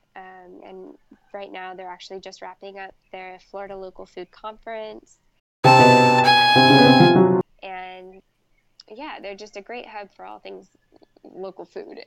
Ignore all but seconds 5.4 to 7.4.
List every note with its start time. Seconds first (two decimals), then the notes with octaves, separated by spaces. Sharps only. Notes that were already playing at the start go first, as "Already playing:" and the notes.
5.64 C3 C4 A5
5.79 B2 B3
6.25 G#5
6.56 C3 C4
6.70 C#3 C#4
6.78 B3
6.85 C3 C4
7.00 F3 F4
7.16 F#3 F#4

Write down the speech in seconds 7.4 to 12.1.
And yeah, they're just a great hub for all things local food.